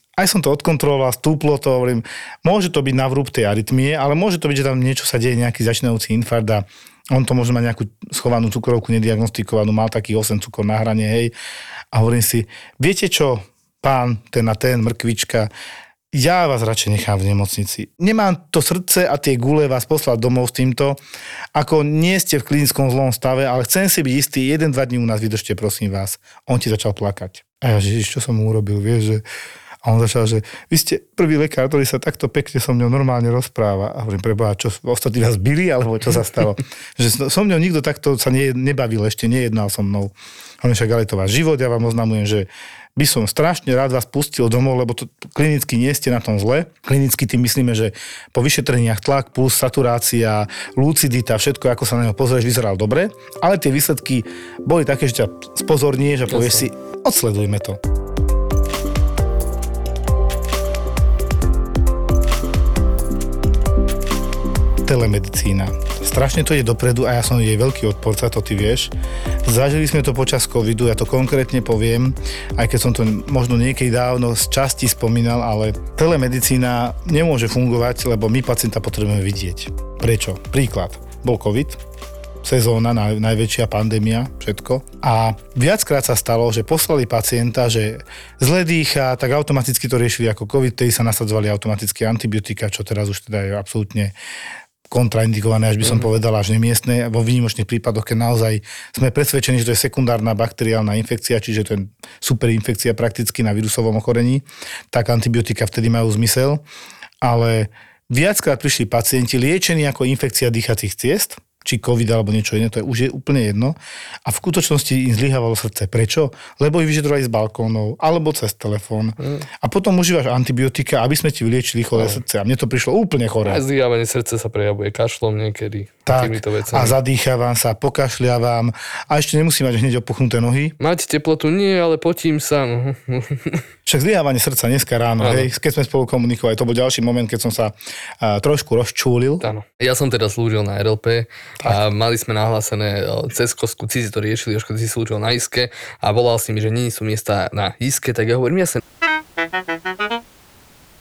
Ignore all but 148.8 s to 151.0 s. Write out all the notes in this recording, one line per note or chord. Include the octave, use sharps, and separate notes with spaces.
E4
D#4
E3
F#3
E3
F#3
G#3
A#3